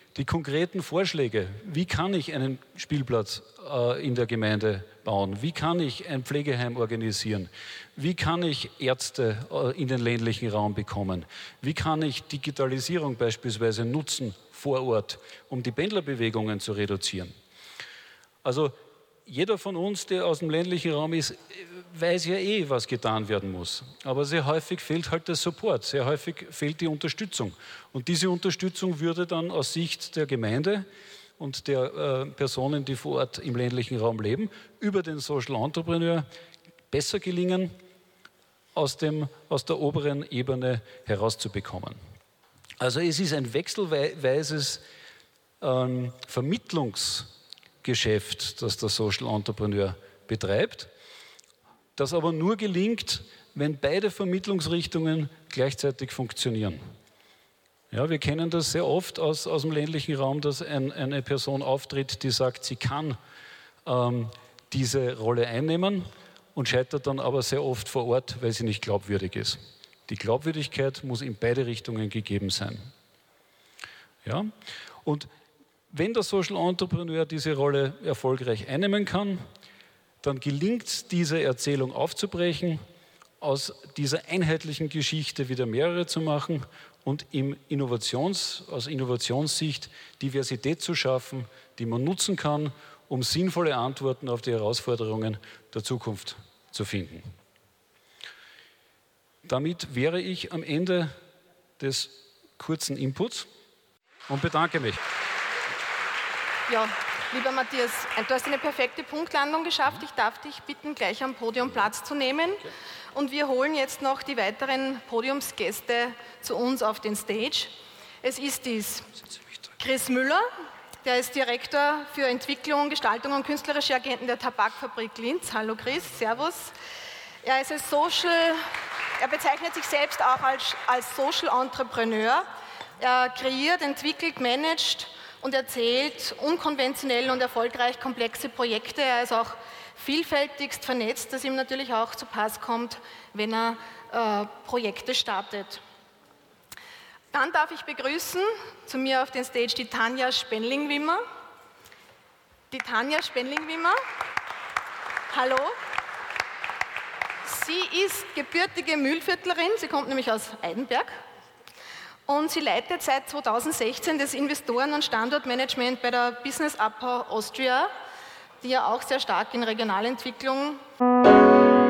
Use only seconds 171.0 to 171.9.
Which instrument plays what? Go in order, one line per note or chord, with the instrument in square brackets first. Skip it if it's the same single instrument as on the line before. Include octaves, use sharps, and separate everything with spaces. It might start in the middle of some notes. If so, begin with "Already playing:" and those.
Already playing: [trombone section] B3
[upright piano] G#3 C#4 F#4 C#5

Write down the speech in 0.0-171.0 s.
die konkreten Vorschläge. Wie kann ich einen Spielplatz äh, in der Gemeinde bauen? Wie kann ich ein Pflegeheim organisieren? Wie kann ich Ärzte äh, in den ländlichen Raum bekommen? Wie kann ich Digitalisierung beispielsweise nutzen vor Ort, um die Pendlerbewegungen zu reduzieren? Also jeder von uns, der aus dem ländlichen Raum ist, weiß ja eh, was getan werden muss. Aber sehr häufig fehlt halt der Support, sehr häufig fehlt die Unterstützung. Und diese Unterstützung würde dann aus Sicht der Gemeinde und der äh, Personen, die vor Ort im ländlichen Raum leben, über den Social Entrepreneur besser gelingen, aus, dem, aus der oberen Ebene herauszubekommen. Also es ist ein wechselweises ähm, Vermittlungs- Geschäft, das der Social Entrepreneur betreibt, das aber nur gelingt, wenn beide Vermittlungsrichtungen gleichzeitig funktionieren. Ja, wir kennen das sehr oft aus, aus dem ländlichen Raum, dass ein, eine Person auftritt, die sagt, sie kann ähm, diese Rolle einnehmen und scheitert dann aber sehr oft vor Ort, weil sie nicht glaubwürdig ist. Die Glaubwürdigkeit muss in beide Richtungen gegeben sein. Ja? Und wenn der Social Entrepreneur diese Rolle erfolgreich einnehmen kann, dann gelingt diese Erzählung aufzubrechen, aus dieser einheitlichen Geschichte wieder mehrere zu machen und im Innovations, aus Innovationssicht Diversität zu schaffen, die man nutzen kann, um sinnvolle Antworten auf die Herausforderungen der Zukunft zu finden. Damit wäre ich am Ende des kurzen Inputs und bedanke mich. Ja, lieber Matthias, du hast eine perfekte Punktlandung geschafft. Ich darf dich bitten, gleich am Podium Platz zu nehmen. Und wir holen jetzt noch die weiteren Podiumsgäste zu uns auf den Stage. Es ist dies Chris Müller, der ist Direktor für Entwicklung, Gestaltung und künstlerische Agenten der Tabakfabrik Linz. Hallo Chris, Servus. Er ist ein Social, er bezeichnet sich selbst auch als, als Social Entrepreneur. Er kreiert, entwickelt, managt und erzählt unkonventionell und erfolgreich komplexe Projekte. Er ist auch vielfältigst vernetzt, das ihm natürlich auch zu Pass kommt, wenn er äh, Projekte startet. Dann darf ich begrüßen zu mir auf den Stage die Tanja Spenling-Wimmer. Die Tanja Spenling-Wimmer. Hallo. Sie ist gebürtige Mühlviertlerin, sie kommt nämlich aus Eidenberg und sie leitet seit 2016 das Investoren- und Standortmanagement bei der Business Upper Austria, die ja auch sehr stark in Regionalentwicklung